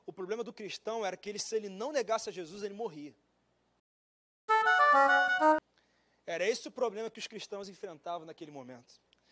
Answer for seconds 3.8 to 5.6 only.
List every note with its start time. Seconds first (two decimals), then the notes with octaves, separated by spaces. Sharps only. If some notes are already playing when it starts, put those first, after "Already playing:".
4.49 A4
4.66 F#5
4.79 D5
4.94 C#4
5.08 F#5
5.28 F#5
5.41 D#4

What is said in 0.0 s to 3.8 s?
O problema do cristão era que ele, se ele não negasse a Jesus, ele morria.